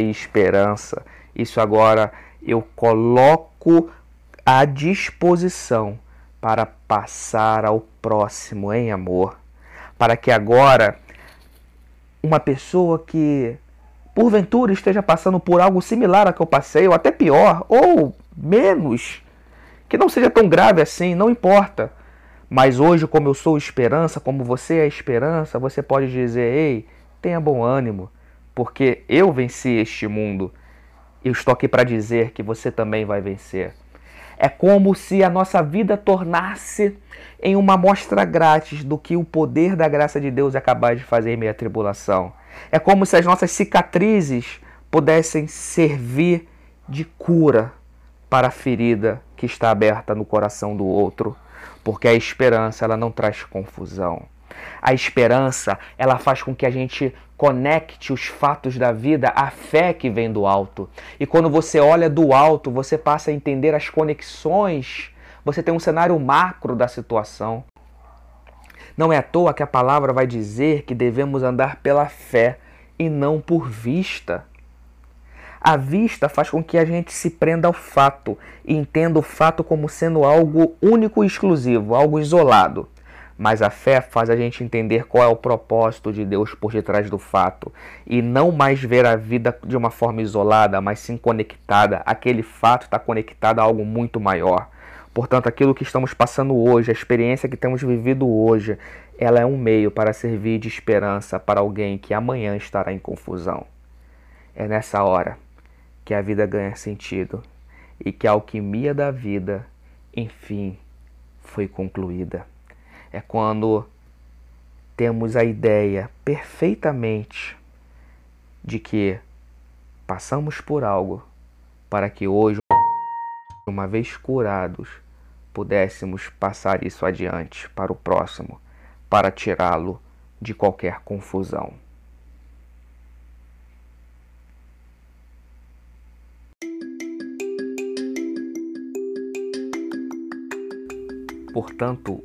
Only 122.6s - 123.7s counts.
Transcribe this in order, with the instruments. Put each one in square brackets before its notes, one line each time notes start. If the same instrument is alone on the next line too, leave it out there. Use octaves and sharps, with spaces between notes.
[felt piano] A#5